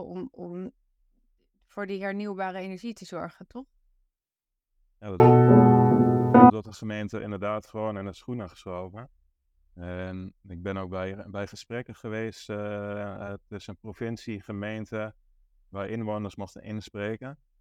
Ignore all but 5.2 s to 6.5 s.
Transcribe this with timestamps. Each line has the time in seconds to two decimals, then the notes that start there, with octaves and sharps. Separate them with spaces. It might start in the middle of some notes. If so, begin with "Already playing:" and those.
Already playing: B2 A4
5.48 G#3 B3
5.91 B2
6.34 B3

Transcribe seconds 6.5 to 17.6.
wordt de gemeente inderdaad gewoon in de schoenen geschoven. En ik ben ook bij, bij gesprekken geweest uh, tussen provincie, gemeente, waar inwoners mochten inspreken.